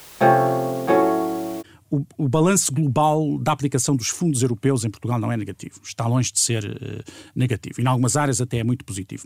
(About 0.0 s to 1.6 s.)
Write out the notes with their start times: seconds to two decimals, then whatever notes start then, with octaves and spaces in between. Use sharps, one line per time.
0.21 C3 F3 A3 C#4
0.87 A2 F#3 A3 C#4